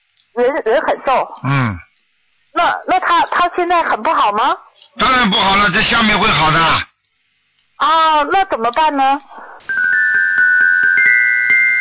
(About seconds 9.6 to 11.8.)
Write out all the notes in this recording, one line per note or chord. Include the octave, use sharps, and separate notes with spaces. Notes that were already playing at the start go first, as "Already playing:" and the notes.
G6
F#6
G6
A6
G6
F#6
G6
G6
C7
B6
C7